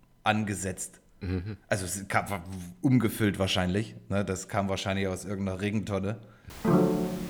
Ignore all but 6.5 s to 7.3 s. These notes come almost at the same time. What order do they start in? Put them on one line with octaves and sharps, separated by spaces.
A3 F3 D3 F#3